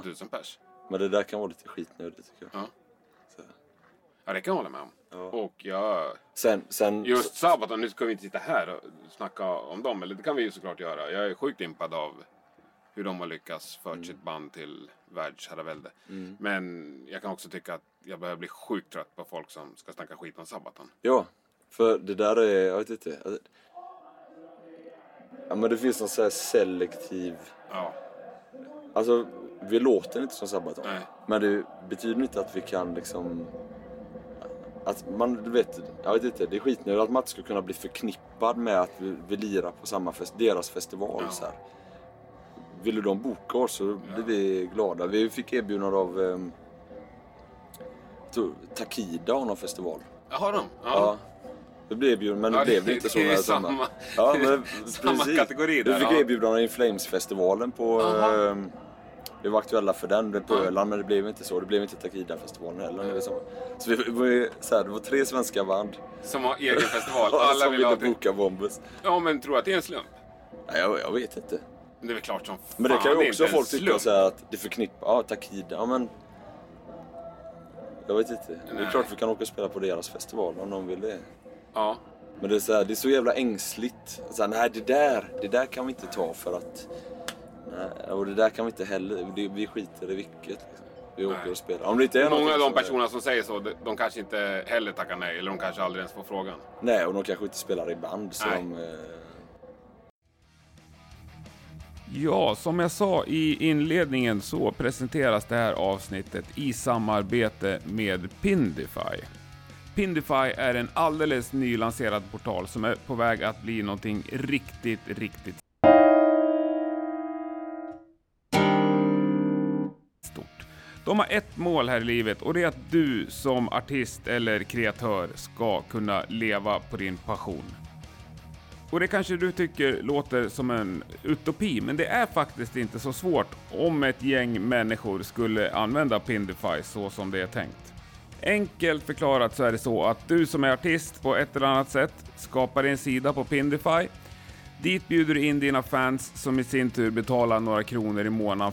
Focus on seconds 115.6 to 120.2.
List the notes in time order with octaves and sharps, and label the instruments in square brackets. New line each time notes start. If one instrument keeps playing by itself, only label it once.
[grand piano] D#4 E4 C#5 D#5 F5 G5
[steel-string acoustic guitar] D#3 G3 A#3 C4 D4